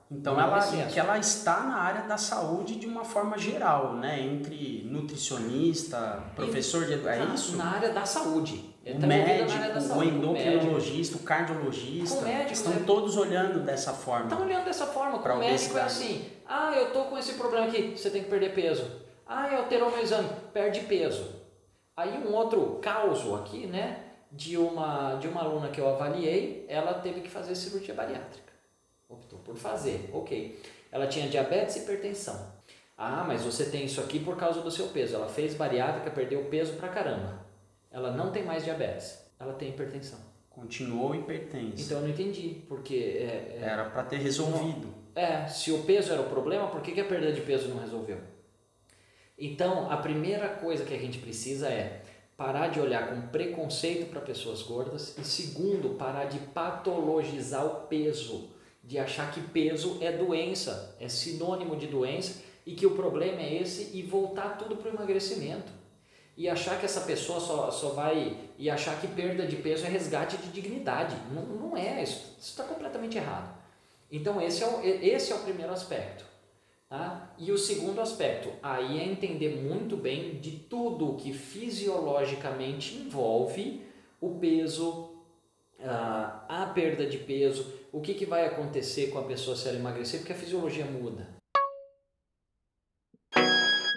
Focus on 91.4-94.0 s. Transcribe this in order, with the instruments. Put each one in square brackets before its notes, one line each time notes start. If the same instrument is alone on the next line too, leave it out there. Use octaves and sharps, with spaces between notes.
[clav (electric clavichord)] C#5
[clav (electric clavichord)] D#3 F#3 B3 [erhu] G#6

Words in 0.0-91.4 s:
Então ela, que ela está na área da saúde de uma forma geral, né? Entre nutricionista, professor de é isso? Na área da saúde. O tá médico, o endocrinologista, o cardiologista, o médico, estão né? todos olhando dessa forma. Estão olhando dessa forma. Com o médico é assim, ah, eu tô com esse problema aqui, você tem que perder peso. Ah, eu alterou meu exame, perde peso. Aí um outro caso aqui, né? De uma, de uma aluna que eu avaliei, ela teve que fazer cirurgia bariátrica optou por fazer, ok. Ela tinha diabetes e hipertensão. Ah, mas você tem isso aqui por causa do seu peso. Ela fez bariátrica, perdeu peso pra caramba. Ela não tem mais diabetes, ela tem hipertensão. Continuou hipertensa. Então eu não entendi, porque... É, é, era para ter resolvido. É, se o peso era o problema, por que, que a perda de peso não resolveu? Então, a primeira coisa que a gente precisa é parar de olhar com preconceito para pessoas gordas e segundo, parar de patologizar o peso de achar que peso é doença, é sinônimo de doença e que o problema é esse e voltar tudo para o emagrecimento. E achar que essa pessoa só, só vai. e achar que perda de peso é resgate de dignidade. Não, não é, isso está completamente errado. Então, esse é o, esse é o primeiro aspecto. Tá? E o segundo aspecto, aí é entender muito bem de tudo que fisiologicamente envolve o peso, a, perda de peso, o que, que vai acontecer com a pessoa se ela emagrecer, porque a fisiologia muda.